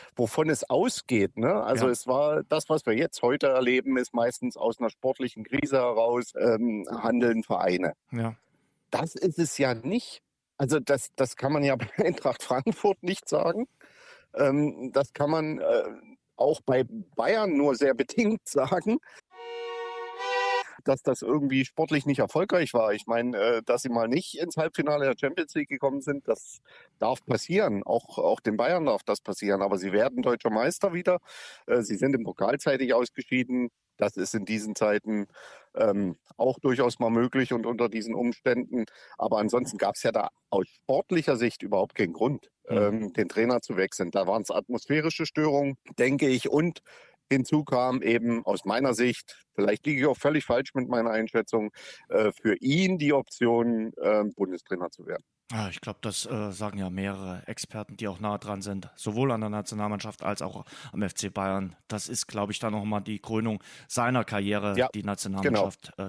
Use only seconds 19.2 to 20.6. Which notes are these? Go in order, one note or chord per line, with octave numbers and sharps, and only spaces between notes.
F#4 A#4
G4 B4